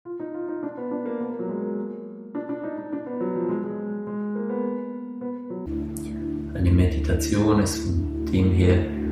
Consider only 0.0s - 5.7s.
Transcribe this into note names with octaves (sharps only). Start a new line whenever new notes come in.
F4
D#4
F4
D#4
D4
B3
D4
A#3
B3
A#3
F#3
G#3
A#3
D4
D4
D#4
D#4
D4
B3
F#3
F3
G#3
G#3
G#3
A#3
B3
B3
F#3